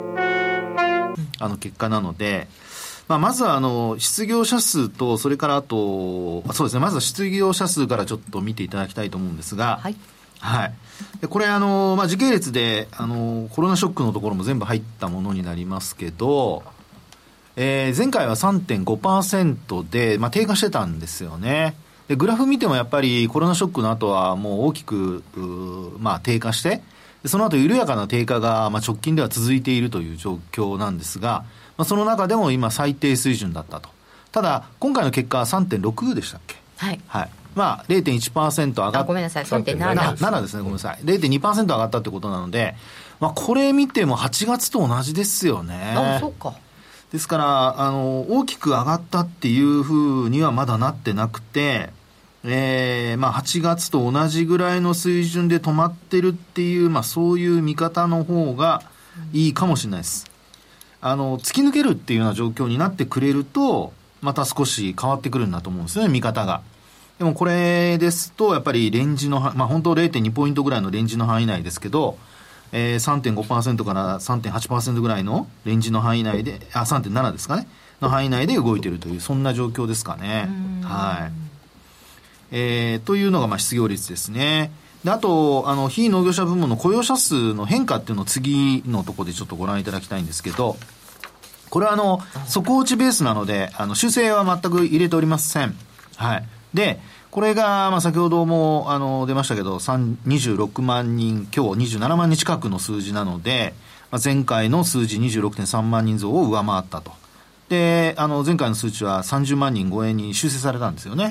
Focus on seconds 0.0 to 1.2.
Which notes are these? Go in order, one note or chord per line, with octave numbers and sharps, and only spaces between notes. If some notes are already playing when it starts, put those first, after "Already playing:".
Already playing: A2 F3
F#4
A#2 F#3 F4